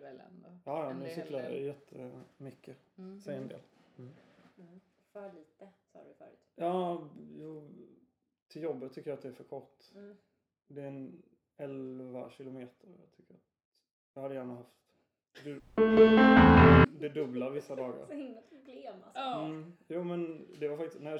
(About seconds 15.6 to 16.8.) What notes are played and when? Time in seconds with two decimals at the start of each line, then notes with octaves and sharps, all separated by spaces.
15.78 A3
15.97 A3
16.17 C4
16.37 E2
16.57 F1